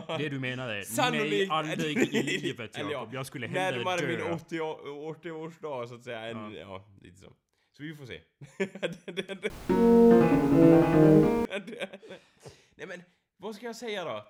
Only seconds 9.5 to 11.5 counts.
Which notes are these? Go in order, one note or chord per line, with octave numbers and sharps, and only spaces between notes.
F#3 A#3
F3
E3
D3
C#3
D3 E3
D3
D#3
E3
D#3 F3
G3
G#3
A#3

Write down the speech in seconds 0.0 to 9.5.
det du menar är nej Sannolikt... aldrig i livet ja, Jakob. Jag skulle hellre Närmare min dö. 80 å- 80-årsdag så att säga, än, ja. lite så. Så vi får se.